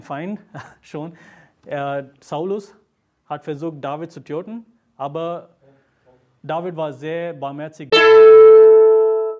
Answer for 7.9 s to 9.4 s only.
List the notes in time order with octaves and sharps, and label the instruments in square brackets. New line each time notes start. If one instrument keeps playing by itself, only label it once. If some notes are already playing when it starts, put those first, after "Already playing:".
[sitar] E4 A4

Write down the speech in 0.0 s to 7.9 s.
Feind schon. Er, Saulus hat versucht, David zu töten, aber David war sehr barmherzig